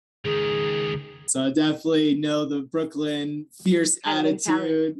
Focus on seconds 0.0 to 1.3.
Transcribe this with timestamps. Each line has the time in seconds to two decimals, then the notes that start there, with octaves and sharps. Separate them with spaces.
0.25 C#2 D#3 G#4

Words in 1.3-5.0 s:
So I definitely know the Brooklyn fierce attitude.